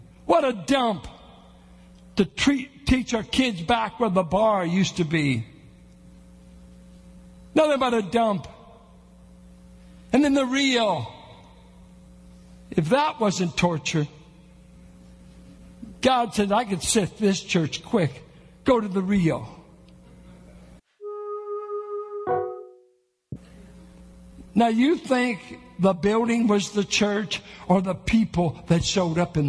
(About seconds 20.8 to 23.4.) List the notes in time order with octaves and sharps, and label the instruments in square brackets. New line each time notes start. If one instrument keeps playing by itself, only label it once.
[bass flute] G#4
[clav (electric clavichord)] F#4 B4 F#5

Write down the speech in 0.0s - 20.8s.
What a dump to treat, teach our kids back where the bar used to be. Nothing but a dump. And then the real. If that wasn't torture, God said, I could set this church quick. Go to the real.